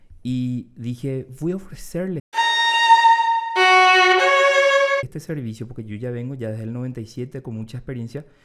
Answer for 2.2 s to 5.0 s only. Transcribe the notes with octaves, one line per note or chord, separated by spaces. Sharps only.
A#5
F#4
C#5